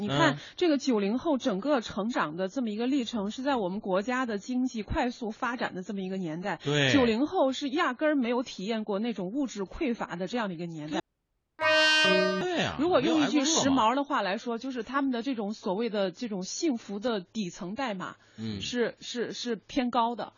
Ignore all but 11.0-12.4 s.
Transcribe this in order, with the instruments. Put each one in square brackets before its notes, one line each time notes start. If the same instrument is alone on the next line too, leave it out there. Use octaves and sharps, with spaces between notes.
[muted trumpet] D#4 [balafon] D#5 B5 D6
[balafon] F#3 F#4 D#5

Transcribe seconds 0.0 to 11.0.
你看，嗯这个九零后整个成长的这么一个历程，是在我们国家的经济快速发展的这么一个年代。对九零后是压根儿没有体验过那种物质匮乏的这样的一个年代。